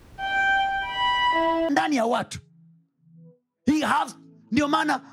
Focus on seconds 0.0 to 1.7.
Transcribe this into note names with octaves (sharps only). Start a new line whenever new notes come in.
G5
B5
E4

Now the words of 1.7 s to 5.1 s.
ndani ya watu ndio maana